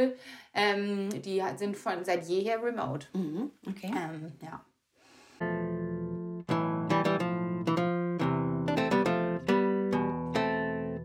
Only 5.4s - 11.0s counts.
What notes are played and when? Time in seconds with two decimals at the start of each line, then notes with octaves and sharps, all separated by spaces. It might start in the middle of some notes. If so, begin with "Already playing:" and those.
Already playing: E2 B2 F3 A3
6.49 B1 A2 E3
6.90 E3 G3
7.05 E3 G3
7.20 F3
7.67 E3
7.77 F3
8.19 E2 C3 E3
8.68 D4
8.77 A3 C4
8.91 G3 B3
9.06 F3 A3
9.48 G3 B3
9.92 E2 B2
10.35 A3 C4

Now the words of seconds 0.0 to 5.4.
Techie ähm, die sind von seit jeher remote. Mhm. Okay. Ähm, ja.